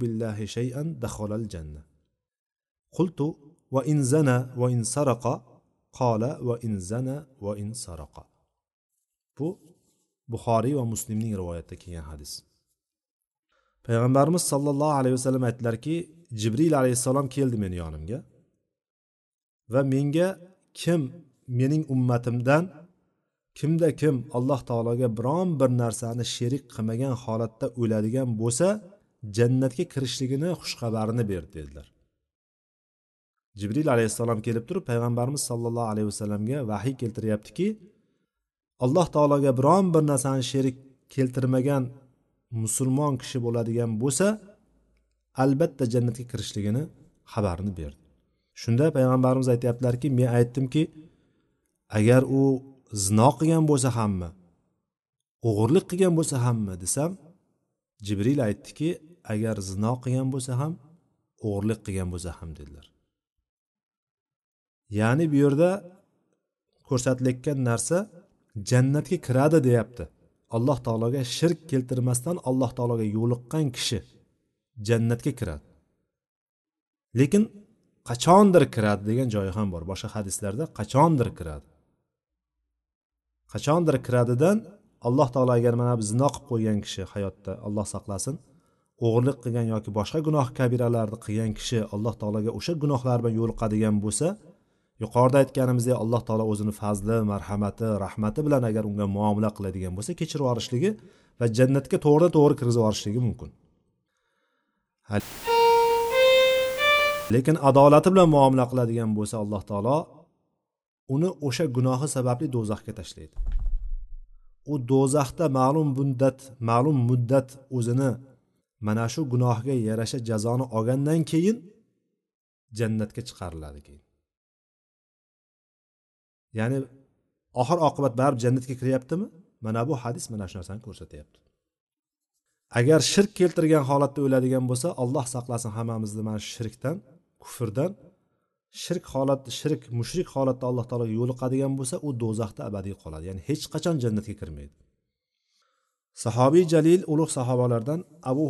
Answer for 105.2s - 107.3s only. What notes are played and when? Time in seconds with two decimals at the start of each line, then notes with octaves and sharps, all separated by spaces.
105.45 A#4
106.12 C5
106.78 D5